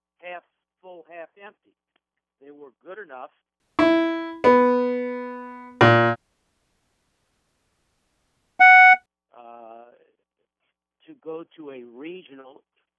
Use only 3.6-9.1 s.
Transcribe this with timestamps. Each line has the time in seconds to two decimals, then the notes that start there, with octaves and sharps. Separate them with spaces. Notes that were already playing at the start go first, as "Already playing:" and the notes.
3.79 E4
4.44 B3
5.81 A#2
8.60 F#5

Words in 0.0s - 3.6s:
half full, half empty. They were good enough